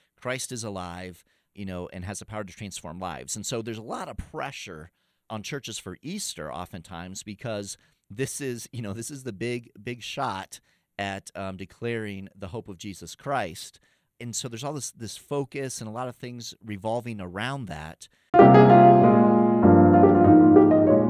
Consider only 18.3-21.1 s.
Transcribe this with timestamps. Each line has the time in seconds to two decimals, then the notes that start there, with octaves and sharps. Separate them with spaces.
18.34 F4
18.39 C3 G3 A#3 G4
18.54 G#4
18.70 F4
19.01 A#2 G#3
19.63 G2 F3 A#3
19.94 F4
20.03 G4
20.15 F4
20.24 G#2 F3 A#3 D#4
20.40 F4
20.56 G4
20.71 D#5
20.87 A#2 C#5
20.90 G#3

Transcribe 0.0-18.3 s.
Christ is alive, you know, and has the power to transform lives. And so there's a lot of pressure on churches for Easter oftentimes because this is, you know, this is the big big shot at um, declaring the hope of Jesus Christ. And so there's all this this focus and a lot of things revolving around that.